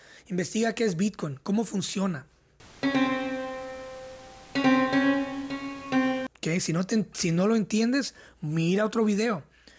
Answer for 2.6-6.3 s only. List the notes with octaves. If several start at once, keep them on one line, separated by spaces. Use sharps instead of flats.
C#4
C4
C#4
C4
C#4
C#4
C4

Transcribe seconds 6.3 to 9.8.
Si, no si no lo entiendes, mira otro video